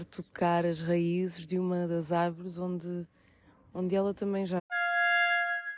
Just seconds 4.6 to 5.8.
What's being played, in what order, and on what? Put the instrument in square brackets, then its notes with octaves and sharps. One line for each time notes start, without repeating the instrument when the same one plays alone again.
[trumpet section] F5 [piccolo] G#6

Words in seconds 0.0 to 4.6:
raízes. tocar as raízes de uma das árvores onde, onde ela também já